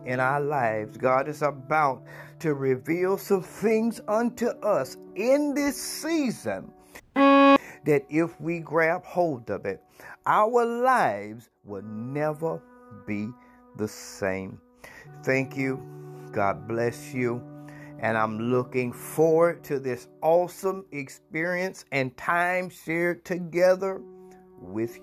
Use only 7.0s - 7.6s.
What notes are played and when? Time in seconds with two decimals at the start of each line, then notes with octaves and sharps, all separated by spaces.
7.17 C#4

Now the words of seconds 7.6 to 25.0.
that if we grab hold of it, our lives will never be the same. Thank you. God bless you. And I'm looking forward to this awesome experience and time shared together with